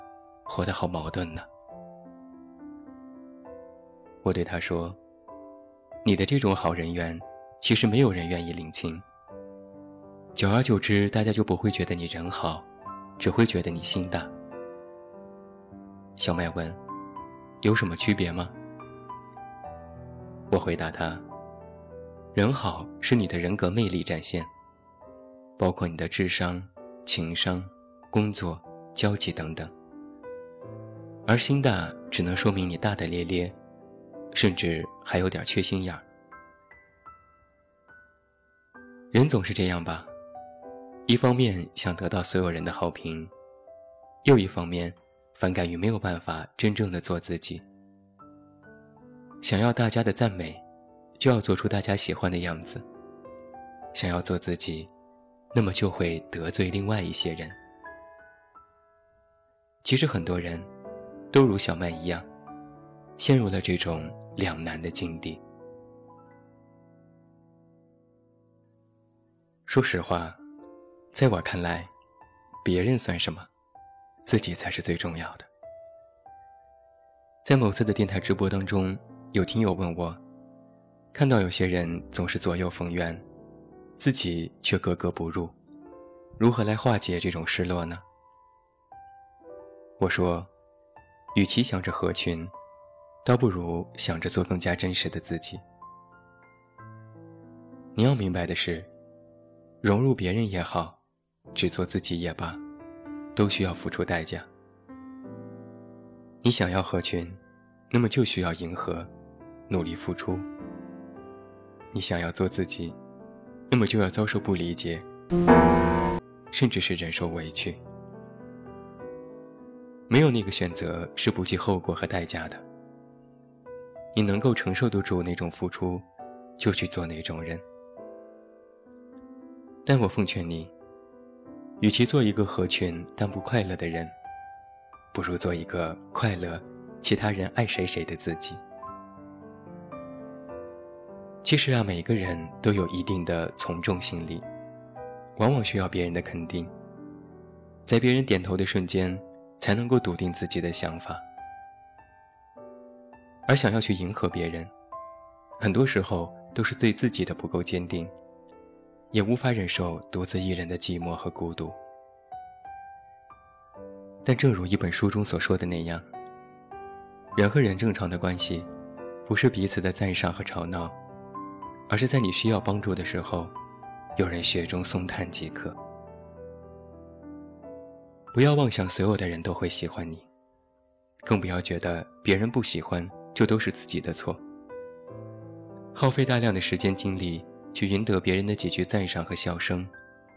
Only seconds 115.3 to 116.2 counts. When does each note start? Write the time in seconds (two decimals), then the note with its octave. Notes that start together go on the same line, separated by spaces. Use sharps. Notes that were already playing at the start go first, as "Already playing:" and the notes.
Already playing: F3
115.48 E2 E3 A#3 E4